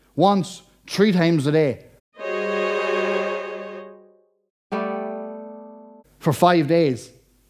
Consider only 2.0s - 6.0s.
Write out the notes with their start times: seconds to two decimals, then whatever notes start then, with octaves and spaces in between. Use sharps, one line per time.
2.20 G3 F#4 G#4 C5 C#5 D#5
4.72 G3 A3 B3 G4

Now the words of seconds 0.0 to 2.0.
once three times a day